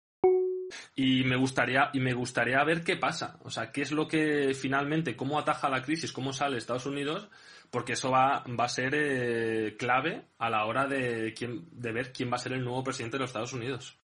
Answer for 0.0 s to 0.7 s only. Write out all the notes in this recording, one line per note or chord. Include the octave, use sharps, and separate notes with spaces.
F#4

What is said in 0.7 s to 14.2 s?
Y me gustaría y me gustaría ver qué pasa. O sea qué es lo que finalmente cómo ataja la crisis cómo sale Estados Unidos porque eso va, va a ser eh, clave a la hora de quién de ver quién va a ser el nuevo presidente de los Estados Unidos.